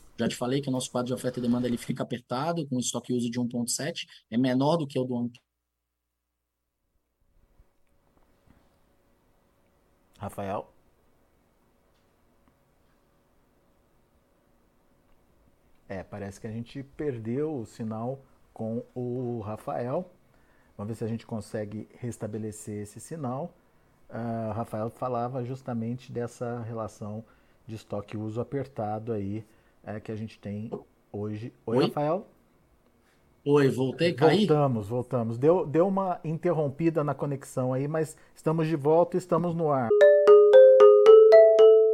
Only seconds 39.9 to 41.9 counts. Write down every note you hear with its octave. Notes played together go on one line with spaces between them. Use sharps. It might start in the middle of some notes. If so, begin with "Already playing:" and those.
Already playing: G#4
D5
G#4
C5
G#4
A4
E5
A4